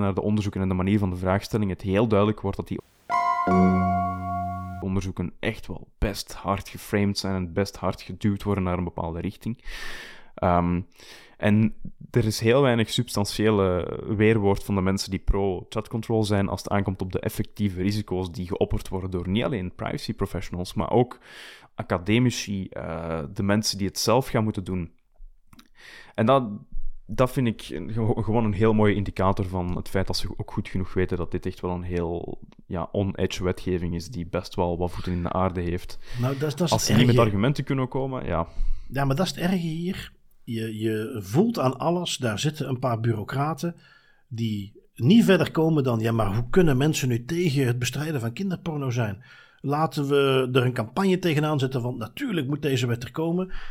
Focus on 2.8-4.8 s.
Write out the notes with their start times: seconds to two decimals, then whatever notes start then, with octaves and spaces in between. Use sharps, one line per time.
3.10 F5 B5 C6
3.47 F#2 F5 C#6